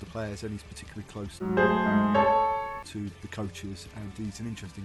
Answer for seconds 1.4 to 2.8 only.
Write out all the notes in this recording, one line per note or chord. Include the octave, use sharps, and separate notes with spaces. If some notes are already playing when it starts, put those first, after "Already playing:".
Already playing: G#2 F#3
A3 G#4 C5
G#2
A4 C#5